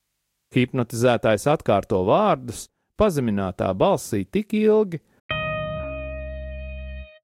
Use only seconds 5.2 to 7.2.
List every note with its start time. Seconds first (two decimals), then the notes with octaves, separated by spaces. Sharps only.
5.31 D1 B1 D#3 D#5
5.79 C2 A3 C#4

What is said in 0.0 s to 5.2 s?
Hipnotizētājs atkārto vārdus pazeminātā balsī tik ilgi,